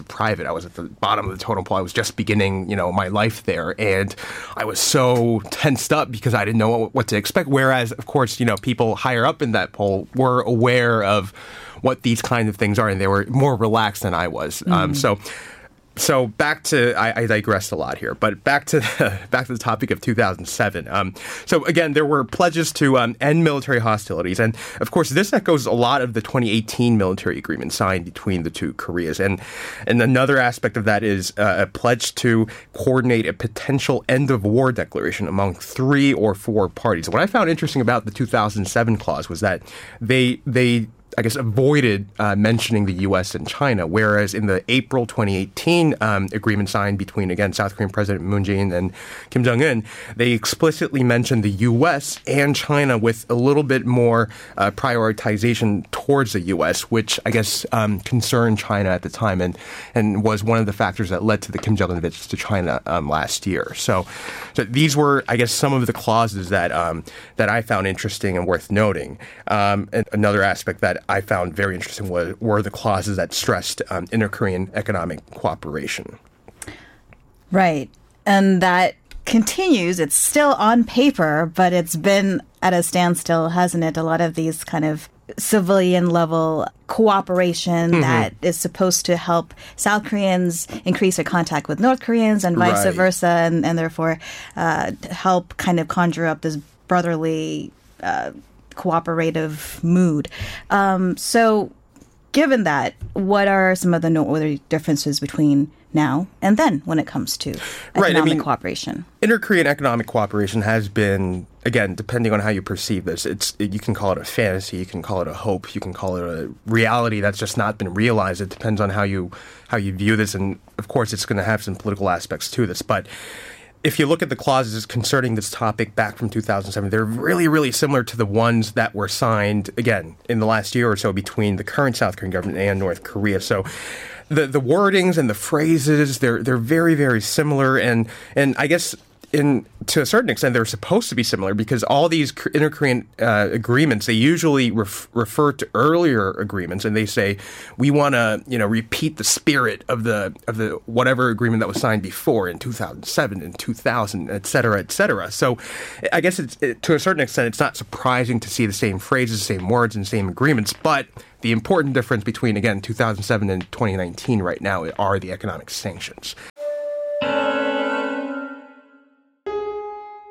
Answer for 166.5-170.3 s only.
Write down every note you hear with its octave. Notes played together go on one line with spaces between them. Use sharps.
D5
A3 C4 C#4 B4
G#4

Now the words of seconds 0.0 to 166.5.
private. I was at the bottom of the totem pole. I was just beginning, you know, my life there, and I was so tensed up because I didn't know what, what to expect. Whereas, of course, you know, people higher up in that pole were aware of what these kind of things are, and they were more relaxed than I was. Mm. Um, so so back to I, I, digressed a lot here, but back to the, back to the topic of 2007. Um, so again, there were pledges to um, end military hostilities, and of course, this echoes a lot of the 2018 military agreement signed between the two Koreas. And and another aspect of that is uh, a pledge to coordinate a potential end of war declaration among three or four parties. What I found interesting about the 2007 clause was that they they I guess, avoided uh, mentioning the U.S. and China, whereas in the April 2018 um, agreement signed between, again, South Korean President Moon Jae-in and Kim Jong-un, they explicitly mentioned the U.S. and China with a little bit more uh, prioritization towards the U.S., which I guess um, concerned China at the time and, and was one of the factors that led to the Kim Jong-un visits to China um, last year. So, so, these were, I guess, some of the clauses that um, that I found interesting and worth noting. Um, and another aspect that I found very interesting were, were the clauses that stressed um, inter Korean economic cooperation. Right. And that continues. It's still on paper, but it's been at a standstill, hasn't it? A lot of these kind of civilian level cooperation mm-hmm. that is supposed to help South Koreans increase their contact with North Koreans and vice right. versa, and, and therefore uh, help kind of conjure up this brotherly. Uh, cooperative mood. Um, so, given that, what are some of the noteworthy differences between now and then when it comes to economic right, I mean, cooperation? Inter-Korean economic cooperation has been, again, depending on how you perceive this, it's you can call it a fantasy, you can call it a hope, you can call it a reality that's just not been realized. It depends on how you how you view this, and of course, it's going to have some political aspects to this, but if you look at the clauses concerning this topic back from 2007, they're really, really similar to the ones that were signed again in the last year or so between the current South Korean government and North Korea. So the the wordings and the phrases they're they're very, very similar, and and I guess in to a certain extent, they're supposed to be similar because all these inter-Korean uh, agreements they usually ref- refer to earlier agreements, and they say we want to you know repeat the spirit of the of the whatever agreement that was signed before in 2007 and 2000, et cetera, et cetera. So, I guess it's it, to a certain extent, it's not surprising to see the same phrases, the same words, and same agreements, but the important difference between, again, 2007 and 2019 right now are the economic sanctions